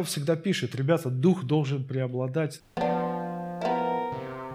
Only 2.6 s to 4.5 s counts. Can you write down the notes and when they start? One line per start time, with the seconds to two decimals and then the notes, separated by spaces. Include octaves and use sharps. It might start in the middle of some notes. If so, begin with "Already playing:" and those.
2.77 F3 B3 D4
3.61 B3 E4 A#4
4.12 C3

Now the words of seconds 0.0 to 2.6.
всегда пишет, ребята, дух должен преобладать